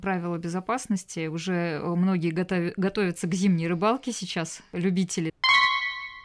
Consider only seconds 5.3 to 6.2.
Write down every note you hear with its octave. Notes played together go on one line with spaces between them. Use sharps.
C6
C#6
B6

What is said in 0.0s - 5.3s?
правила безопасности. Уже многие готов... готовятся к зимней рыбалке сейчас, любители